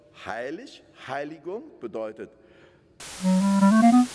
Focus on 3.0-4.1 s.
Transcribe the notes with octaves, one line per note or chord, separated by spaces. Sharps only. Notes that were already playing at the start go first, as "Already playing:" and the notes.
F#3
G3
G3
A3
A#3
B3